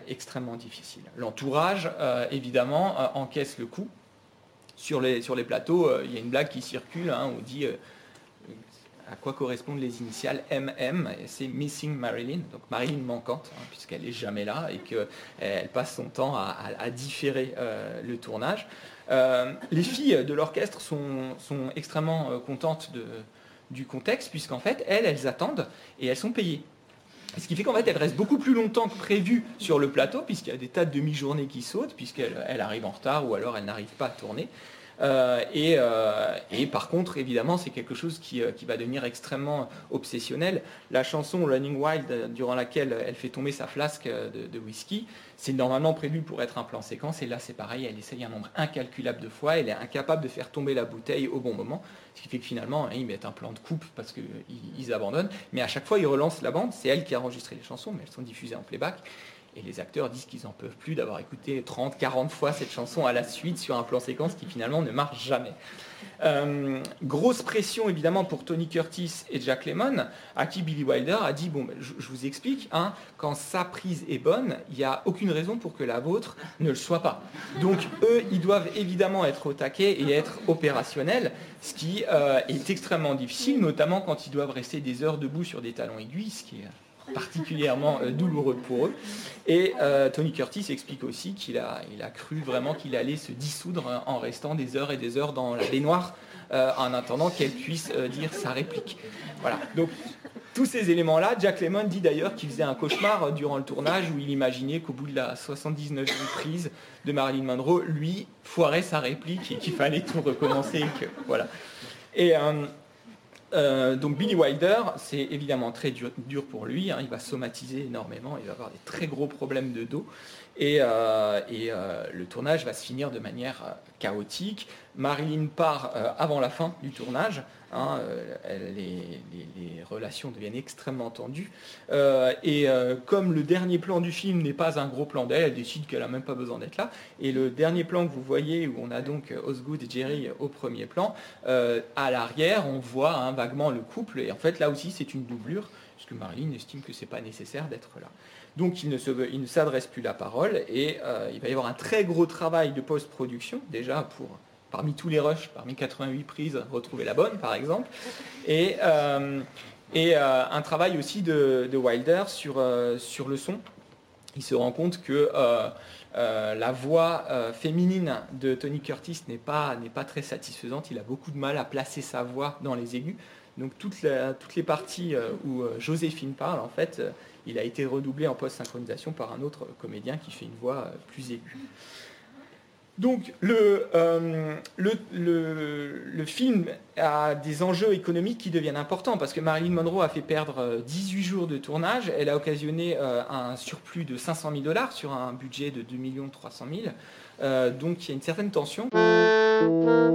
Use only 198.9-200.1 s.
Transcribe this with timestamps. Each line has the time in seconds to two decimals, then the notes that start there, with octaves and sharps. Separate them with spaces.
198.94 F3 A3
199.61 E3
199.84 A#3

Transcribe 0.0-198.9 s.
extrêmement difficile. L'entourage, euh, évidemment, euh, encaisse le coup. Sur les, sur les plateaux, euh, il y a une blague qui circule, hein, on dit à quoi correspondent les initiales MM, c'est Missing Marilyn, donc Marilyn manquante, hein, puisqu'elle n'est jamais là et qu'elle passe son temps à, différer le tournage. les filles de l'orchestre sont, extrêmement contentes du contexte, puisqu'en fait, elles, elles attendent et elles sont payées. Ce qui fait qu'en fait, elles restent beaucoup plus longtemps que prévu sur le plateau, puisqu'il y a des tas de demi-journées qui sautent, puisqu'elles arrivent en retard ou alors elles n'arrivent pas à tourner. Euh, euh, et, par contre, évidemment, c'est quelque chose qui, euh, va devenir extrêmement obsessionnel. La chanson Running Wild, durant laquelle elle fait tomber sa flasque de, whisky, c'est normalement prévu pour être un plan séquence. Et là, c'est pareil, elle essaye un nombre incalculable de fois. Elle est incapable de faire tomber la bouteille au bon moment. Ce qui fait que finalement, hein, ils mettent un plan de coupe parce qu'ils abandonnent. Mais à chaque fois, ils relancent la bande. C'est elle qui a enregistré les chansons, mais elles sont diffusées en playback. Et les acteurs disent qu'ils n'en peuvent plus d'avoir écouté 30, 40 fois cette chanson à la suite sur un plan séquence qui finalement ne marche jamais. Euh, grosse pression évidemment pour Tony Curtis et Jack Lemmon, à qui Billy Wilder a dit bon, ben, je, vous explique, hein, quand sa prise est bonne, il n'y a aucune raison pour que la vôtre ne le soit pas. Donc eux, ils doivent évidemment être au taquet et être opérationnels, ce qui euh, est extrêmement difficile, notamment quand ils doivent rester des heures debout sur des talons aiguilles, qui particulièrement euh, douloureux pour eux. Et Tony Curtis explique aussi qu'il a, il a cru vraiment qu'il allait se dissoudre en restant des heures et des heures dans la baignoire en attendant qu'elle puisse dire sa réplique. Voilà. Donc tous ces éléments-là, Jack Lemmon dit d'ailleurs qu'il faisait un cauchemar durant le tournage où il imaginait qu'au bout de la 79e prise de Marilyn Monroe, lui foirait sa réplique et qu'il fallait tout recommencer. voilà. Et euh, euh, donc Billy Wilder, c'est évidemment très dur, pour lui. Hein. il va somatiser énormément, il va avoir des très gros problèmes de dos. Et, euh, le tournage va se finir de manière chaotique. Marilyn part avant la fin du tournage. Hein, euh, les, relations deviennent extrêmement tendues. Euh, et euh, comme le dernier plan du film n'est pas un gros plan d'elle, elle décide qu'elle n'a même pas besoin d'être là. Et le dernier plan que vous voyez, où on a donc Osgood et Jerry au premier plan, à l'arrière, on voit hein, vaguement le couple. Et en fait, là aussi, c'est une doublure, puisque Marilyn estime que c'est pas nécessaire d'être là. Donc il ne s'adresse plus la parole et il va y avoir un très gros travail de post-production déjà pour parmi tous les rushs, parmi 88 prises, retrouver la bonne par exemple. Et, euh, euh, un travail aussi de, Wilder sur, euh, sur le son. Il se rend compte que la voix féminine de Tony Curtis n'est pas, très satisfaisante. Il a beaucoup de mal à placer sa voix dans les aigus. Donc toutes les parties où Joséphine parle, en fait, il a été redoublé en post-synchronisation par un autre comédien qui fait une voix plus aiguë. Donc euh, le, le, film a des enjeux économiques qui deviennent importants parce que Marilyn Monroe a fait perdre 18 euh, jours de tournage. Elle a occasionné euh, un surplus de 500 000 dollars sur un budget de 2 300 000. Euh, donc il y a une certaine tension